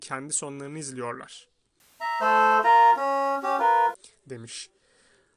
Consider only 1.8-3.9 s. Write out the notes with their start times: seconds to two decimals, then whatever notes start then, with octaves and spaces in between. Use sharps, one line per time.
2.00 E5 A#5
2.21 A3 A4 C5
2.64 F4 A#4 A#5
2.96 C#4
3.43 C#4 G4
3.59 F4 A#4 B4